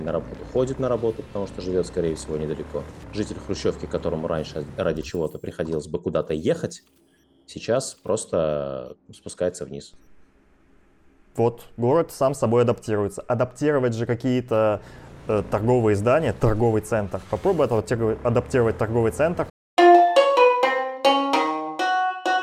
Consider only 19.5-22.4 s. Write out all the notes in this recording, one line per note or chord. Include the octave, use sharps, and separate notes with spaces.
F4
A5
C#5
B4
C4
C#4
D#3
F#4
F#4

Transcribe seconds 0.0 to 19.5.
на работу, ходит на работу, потому что живет, скорее всего, недалеко. Житель Хрущевки, которому раньше ради чего-то приходилось бы куда-то ехать, сейчас просто спускается вниз. Вот город сам собой адаптируется. Адаптировать же какие-то э, торговые здания, торговый центр. Попробуй адаптировать торговый центр